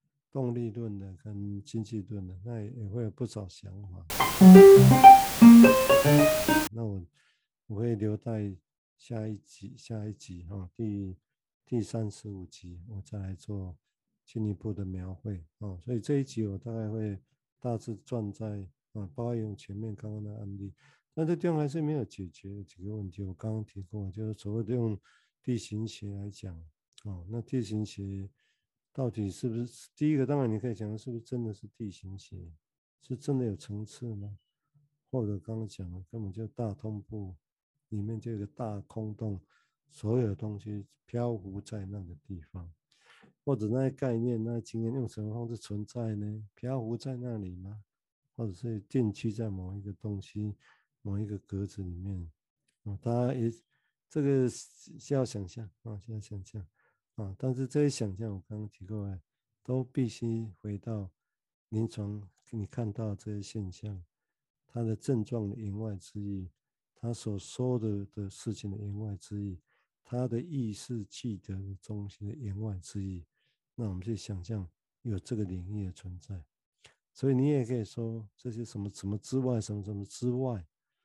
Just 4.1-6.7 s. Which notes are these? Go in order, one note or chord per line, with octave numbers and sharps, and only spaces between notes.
C6
F#3
G4
C2
C4
G5
A#3
C5
C#5
D3
D#5
D#4